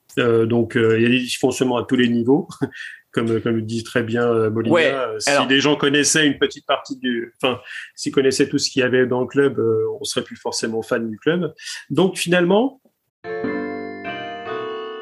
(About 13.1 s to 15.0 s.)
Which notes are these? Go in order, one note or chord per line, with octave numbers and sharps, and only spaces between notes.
F3 A4 C#5 A6
G2 B3 F4 C5 A6 C7
A#3 D#4 F4 D#5 G5 E7 F#7
C4 E4 F#4 A4 C#6 D#6 F#6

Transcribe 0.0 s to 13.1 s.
Euh, donc euh, il y a des dysfonctionnements à tous les niveaux, comme comme le dit très bien Molina. si les gens connaissaient une petite partie du, enfin s'ils connaissaient tout ce qu'il y avait dans le club, on serait plus forcément fan du club. Donc finalement,